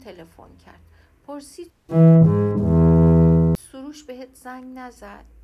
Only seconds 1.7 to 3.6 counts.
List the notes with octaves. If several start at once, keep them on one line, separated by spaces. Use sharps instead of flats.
E3
G#2
E2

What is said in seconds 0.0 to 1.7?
تلفن کرد پرسید